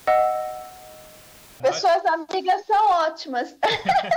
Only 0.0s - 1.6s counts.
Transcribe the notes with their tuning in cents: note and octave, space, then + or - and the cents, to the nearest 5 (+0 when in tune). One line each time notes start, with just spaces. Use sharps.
D#5 +0 F#5 +0 E6 +0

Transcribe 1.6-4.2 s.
Nath, Pessoas amigas são ótimas.